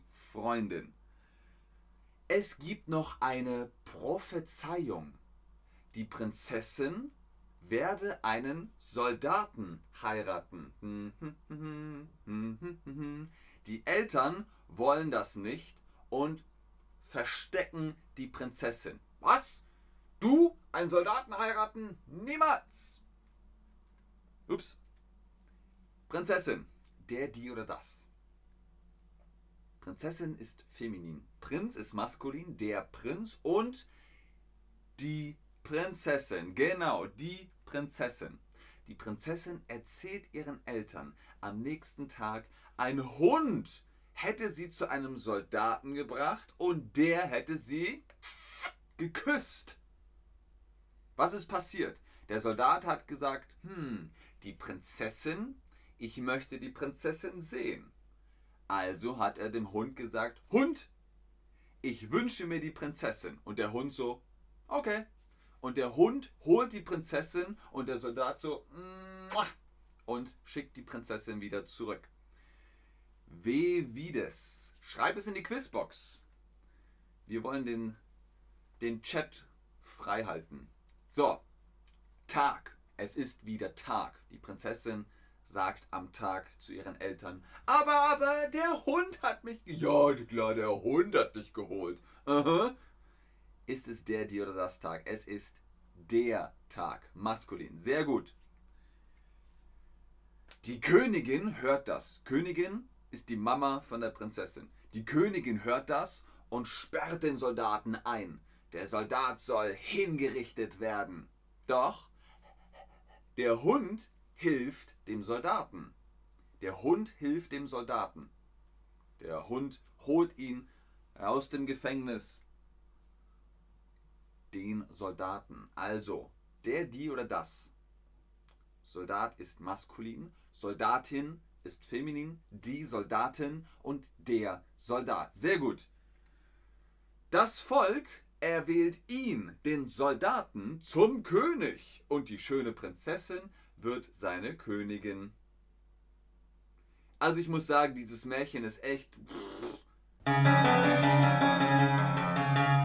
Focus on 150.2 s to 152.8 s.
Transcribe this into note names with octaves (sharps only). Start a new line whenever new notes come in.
C#3
F2 C#4
F2 B3
C#3 D4
C#3 D4
F2 C#4
F2 C#4
C#3 C#4
C#3
F2
F2
C#3
C#3